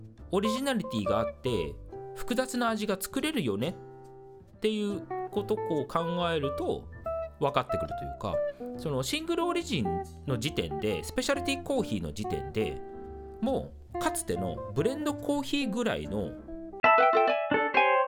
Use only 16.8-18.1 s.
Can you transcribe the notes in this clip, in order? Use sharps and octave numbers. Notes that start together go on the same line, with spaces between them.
E5 A5 B5
B4 F#5 G5
F4 A4 G5
D5 G#5
D4 A4
G4 C5 C#5 G5 G#5